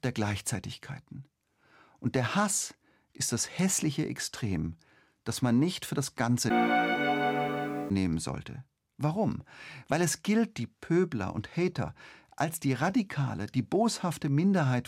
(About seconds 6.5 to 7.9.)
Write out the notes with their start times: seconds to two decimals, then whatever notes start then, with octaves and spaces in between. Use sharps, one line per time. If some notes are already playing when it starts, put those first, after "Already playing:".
Already playing: F3 A#3 D4 F#5
6.98 D3 G#3 B3 D4